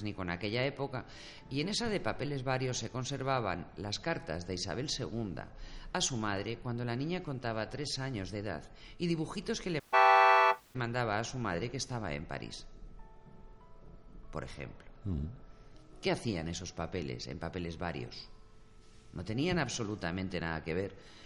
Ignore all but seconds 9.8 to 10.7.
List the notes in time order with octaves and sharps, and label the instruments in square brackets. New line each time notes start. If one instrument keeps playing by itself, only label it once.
[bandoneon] G4 B4 E5 G5 A5 C#6